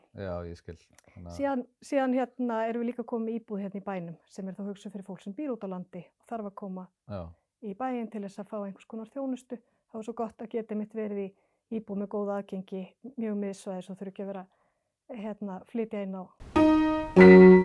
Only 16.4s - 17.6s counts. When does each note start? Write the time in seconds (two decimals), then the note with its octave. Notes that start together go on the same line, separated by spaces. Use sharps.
16.56 D#4
17.16 F#3 C#4 A#4 B6